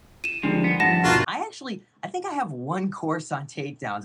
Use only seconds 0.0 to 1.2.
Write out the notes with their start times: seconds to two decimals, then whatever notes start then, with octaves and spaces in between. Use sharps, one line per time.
0.24 D#7 E7
0.43 D3 D#3 F3 G3 G#3
0.64 B3
0.80 G2 F3 F#5 A5 A#6
1.04 D#2 B2 A#3 F4 F#4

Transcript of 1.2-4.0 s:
I actually, I think I have one course on takedowns.